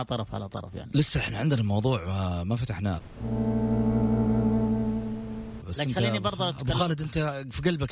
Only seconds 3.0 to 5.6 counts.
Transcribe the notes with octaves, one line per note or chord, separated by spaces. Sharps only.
A#1 A3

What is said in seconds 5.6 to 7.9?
بس لكن خليني برضه أبو. خالد أنت في قلبك